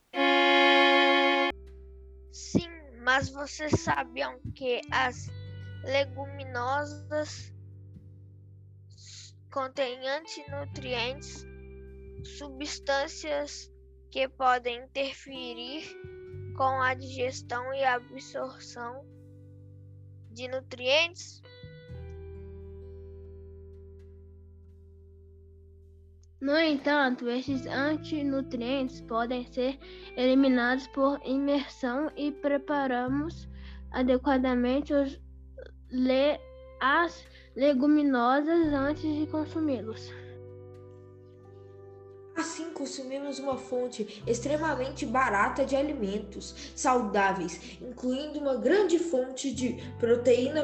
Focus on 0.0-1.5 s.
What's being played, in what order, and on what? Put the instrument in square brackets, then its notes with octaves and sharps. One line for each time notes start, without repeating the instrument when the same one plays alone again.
[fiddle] C#4 F4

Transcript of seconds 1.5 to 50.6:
Sim, mas vocês sabiam que as leguminosas contêm antinutrientes, substâncias que podem interferir com a digestão e absorção de nutrientes? No entanto, esses antinutrientes podem ser eliminados por imersão e preparamos adequadamente os le as leguminosas antes de consumi-los. Assim, consumimos uma fonte extremamente barata de alimentos saudáveis, incluindo uma grande fonte de proteína